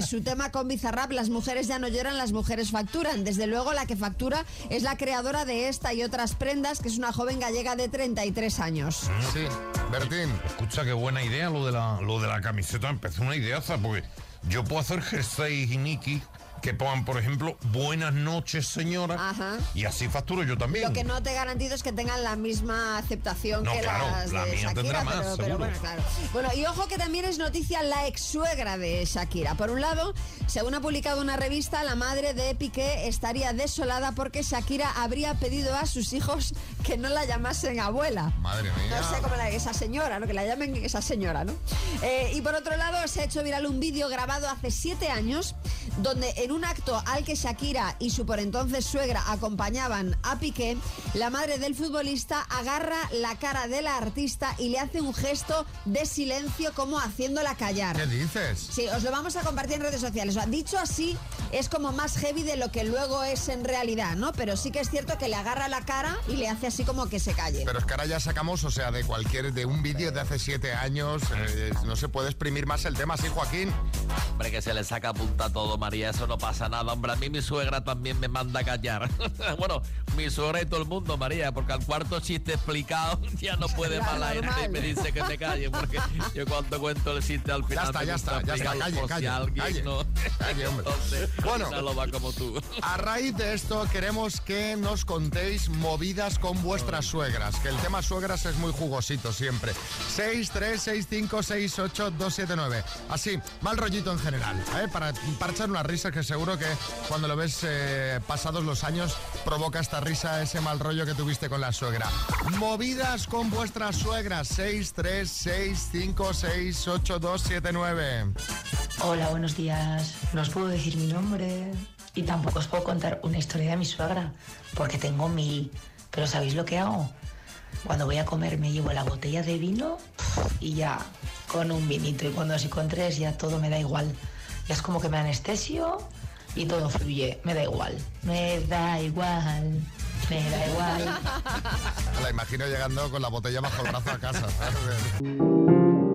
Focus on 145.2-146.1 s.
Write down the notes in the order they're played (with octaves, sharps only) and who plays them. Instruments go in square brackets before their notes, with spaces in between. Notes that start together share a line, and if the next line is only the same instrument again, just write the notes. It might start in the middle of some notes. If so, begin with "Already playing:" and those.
Already playing: [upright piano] C#3
[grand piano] E3 [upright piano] G3 A#3 C#4
[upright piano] C#3 [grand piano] F3
[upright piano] G3 A#3 C#4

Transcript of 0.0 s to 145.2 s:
eh, su tema con Bizarrap, las mujeres ya no lloran, las mujeres facturan. Desde luego la que factura es la creadora de esta y otras prendas, que es una joven gallega de 33 años. Sí, Bertín. Escucha qué buena idea lo de la, lo de la camiseta. Empezó una ideaza porque yo puedo hacer jerseys y Nike que pongan, por ejemplo, buenas noches, señora. Ajá. Y así facturo yo también. Lo que no te garantizo es que tengan la misma aceptación No, que claro, las la de mía Shakira, tendrá más, pero, bueno, claro. Bueno, y ojo que también es noticia la ex suegra de Shakira. Por un lado, según ha publicado una revista, la madre de Piqué estaría desolada porque Shakira habría pedido a sus hijos que no la llamasen abuela. Madre mía. No sé cómo la esa señora, ¿no? Que la llamen esa señora, ¿no? Eh, y por otro lado, se ha hecho viral un vídeo grabado hace siete años donde en un acto al que Shakira y su por entonces suegra acompañaban a Piqué, la madre del futbolista agarra la cara de la artista y le hace un gesto de silencio como haciéndola callar. ¿Qué dices? Sí, os lo vamos a compartir en redes sociales. O sea, dicho así, es como más heavy de lo que luego es en realidad, ¿no? Pero sí que es cierto que le agarra la cara y le hace así como que se calle. Pero es que ahora ya sacamos, o sea, de cualquier, de un vídeo de hace siete años, eh, no se puede exprimir más el tema, ¿sí, Joaquín? Hombre, que se le saca punta todo, María, eso no pasa nada. Hombre, a mí mi suegra también me manda a callar. bueno, mi suegra y todo el mundo, María, porque al cuarto chiste explicado ya no puede Claro, mal aire normal. y me dice que me calle, porque yo cuando cuento el chiste al final... está, me ya está, ya está, calle, por si calle, alguien calle. no... Calle. Entonces, Bueno. no lo va como tú. A raíz de esto queremos que nos contéis movidas con vuestras suegras, que el tema suegras es muy jugosito siempre. 6, 3, 6, 5, 6, 8, 2, 7, 9. Así, mal rollito en general, ¿eh? para, para echar una risa que seguro que cuando lo ves eh, pasados los años provoca esta risa, ese mal rollo que tuviste con la suegra. Movidas con vuestras suegras. 6, 3, 6, 5, 6, 8, 2, 7, 9. Hola, buenos días. No os puedo decir mi nombre y tampoco os puedo contar una historia de mi suegra, porque tengo mil. Pero ¿sabéis lo que hago? Cuando voy a comer me llevo la botella de vino y ya con un vinito. Y cuando así con tres ya todo me da igual. Ya es como que me anestesio y todo fluye. Me da igual. Me da igual. Me da igual. La imagino llegando con la botella bajo el brazo a casa.